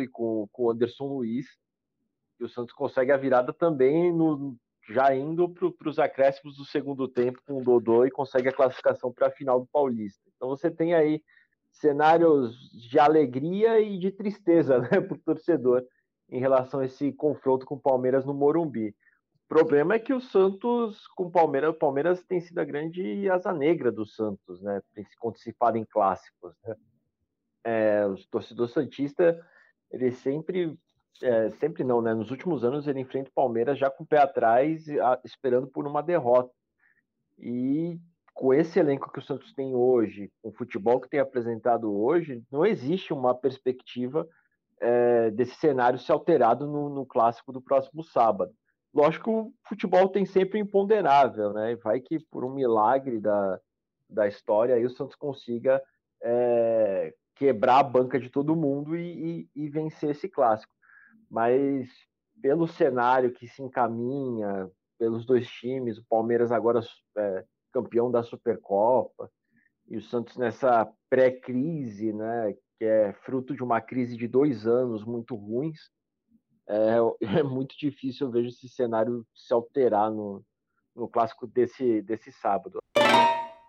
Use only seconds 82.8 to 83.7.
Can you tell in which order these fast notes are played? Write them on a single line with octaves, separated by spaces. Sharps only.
D5 A5 E5 G5 A#5